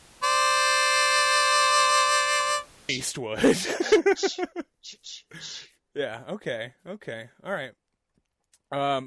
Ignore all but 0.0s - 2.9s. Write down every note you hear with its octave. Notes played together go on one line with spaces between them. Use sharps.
C5 D5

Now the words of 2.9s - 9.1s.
Eastwood. Yeah, okay, okay, all right. Um,